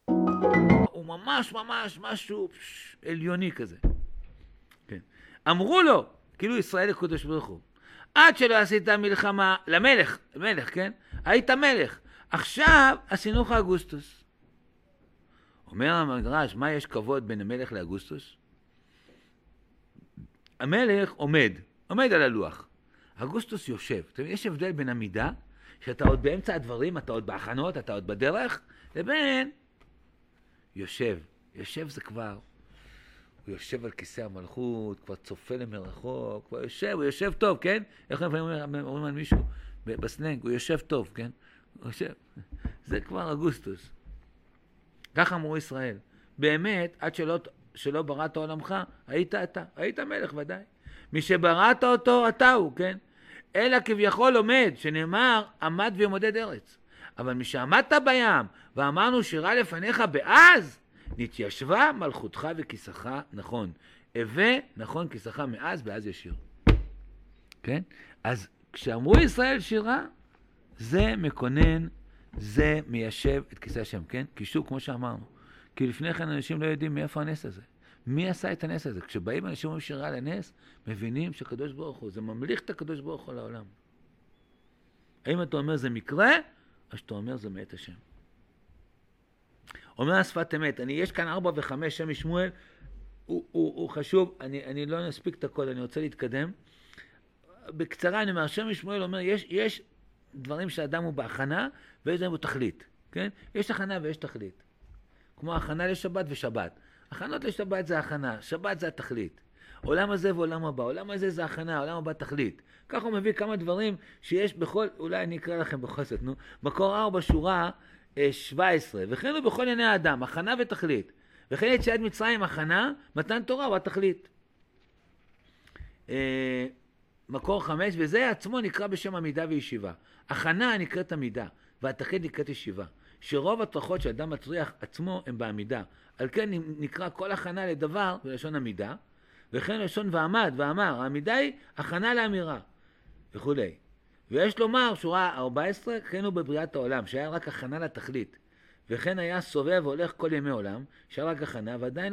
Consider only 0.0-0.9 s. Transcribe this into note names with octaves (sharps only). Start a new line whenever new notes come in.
F#3 B3 D#4 E4
D#6
F#4 G4 A4 B4 C5 G#5
A#1 F3 E4 F4 B6
G1 D2 C3 C5 C7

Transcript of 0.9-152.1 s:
הוא ממש ממש משהו פש, עליוני כזה. כן. אמרו לו, כאילו ישראל לקודש ברוך הוא. עד שלא עשית מלחמה למלך, מלך, כן? היית מלך. עכשיו עשינו לך אגוסטוס. אומר המדרש, מה יש כבוד בין המלך לאגוסטוס? המלך עומד, עומד על הלוח. אגוסטוס יושב. אתה מבין, יש הבדל בין עמידה, שאתה עוד באמצע הדברים, אתה עוד בהכנות, אתה עוד בדרך, לבין יושב. יושב זה כבר, הוא יושב על כיסא המלכות, כבר צופה למרחוק, כבר יושב, הוא יושב טוב, כן? איך לפעמים אומרים, על מישהו בסלנג, הוא יושב טוב, כן? הוא יושב. זה כבר אגוסטוס. ככה אמרו ישראל. באמת, עד שלא, שלא בראת עולמך, היית אתה. היית מלך ודאי. משבראת אותו, אתה הוא, כן? אלא כביכול עומד, שנאמר, עמד וימודד ארץ. אבל משעמדת בים, ואמרנו שירה לפניך באז, נתיישבה מלכותך וכיסך, נכון. הווה, נכון, כיסך מאז, באז ישיר. כן? אז כשאמרו ישראל שירה, זה מקונן, זה מיישב את כיסא השם, כן? כי שוב, כמו שאמרנו, כי לפני כן אנשים לא יודעים מאיפה הנס הזה. מי עשה את הנס הזה? כשבאים אנשים אומרים שירה על הנס, מבינים שהקדוש ברוך הוא, זה ממליך את הקדוש ברוך הוא לעולם. האם אתה אומר זה מקרה, או שאתה אומר זה מאת השם. אומר השפת אמת, אני, יש כאן ארבע וחמש, שם משמואל, הוא, הוא, הוא חשוב, אני, אני לא נספיק את הכל, אני רוצה להתקדם. בקצרה אני אומר, שם משמואל אומר, יש, יש דברים שאדם הוא בהכנה, ויש דברים הוא תכלית, כן? יש הכנה ויש תכלית. כמו הכנה לשבת ושבת. הכנות לשבת זה הכנה, שבת זה התכלית. עולם הזה ועולם הבא, עולם הזה זה הכנה, עולם הבא תכלית. ככה הוא מביא כמה דברים שיש בכל, אולי אני אקרא לכם בכל זאת, נו. מקור 4, שורה 17, וכן הוא בכל עיני האדם, הכנה ותכלית. וכן יציאת מצרים הכנה, מתן תורה הוא התכלית. אה, מקור 5, וזה עצמו נקרא בשם עמידה וישיבה. הכנה נקראת עמידה, והתכלית נקראת ישיבה. שרוב הטרחות שאדם מטריח עצמו הם בעמידה. על כן נקרא כל הכנה לדבר בלשון עמידה, וכן לשון ועמד ואמר, העמידה היא הכנה לאמירה, וכולי. ויש לומר, שורה 14, כן הוא בבריאת העולם, שהיה רק הכנה לתכלית. וכן היה סובב והולך כל ימי עולם, שהיה רק הכנה, ועדיין